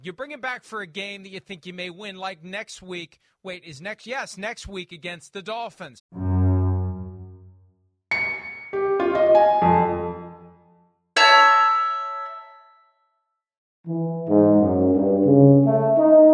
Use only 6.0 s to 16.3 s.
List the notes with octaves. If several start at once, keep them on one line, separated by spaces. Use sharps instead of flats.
F#2
C#7
G4
F4
D#5
G#5
F2
C#5 E5 A5 A#5
E3
G#2
F#2
G2
C#3
A3
D#4